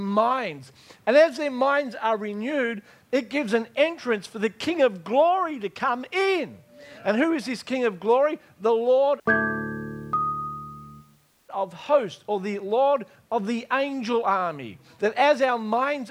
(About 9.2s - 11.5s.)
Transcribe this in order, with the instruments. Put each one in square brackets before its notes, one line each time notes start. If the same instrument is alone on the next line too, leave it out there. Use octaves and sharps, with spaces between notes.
[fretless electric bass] D2 A2 A3 [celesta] D6 G6 G#6
[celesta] D#6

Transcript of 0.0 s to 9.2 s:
minds. And as their minds are renewed, it gives an entrance for the King of glory to come in. And who is this King of glory? The Lord